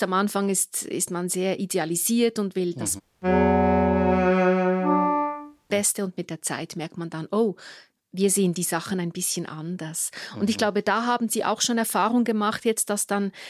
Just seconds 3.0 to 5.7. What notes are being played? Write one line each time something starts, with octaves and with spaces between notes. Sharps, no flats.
E2 F#3
D4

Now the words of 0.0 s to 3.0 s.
Am Anfang ist, ist man sehr idealisiert und will das mhm.